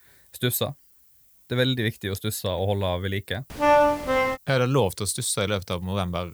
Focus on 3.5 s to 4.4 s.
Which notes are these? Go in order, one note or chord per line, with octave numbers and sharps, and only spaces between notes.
D4
C4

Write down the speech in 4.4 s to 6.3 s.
Er det lov til å stusse i løpet av november?